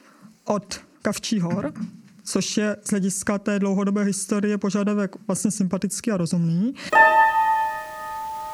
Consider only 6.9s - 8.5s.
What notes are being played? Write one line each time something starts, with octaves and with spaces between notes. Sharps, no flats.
D#5 A5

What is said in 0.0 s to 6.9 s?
od Kavčí hor což je z hlediska té dlouhodobé historie požadavek vlastně sympatický a rozumný,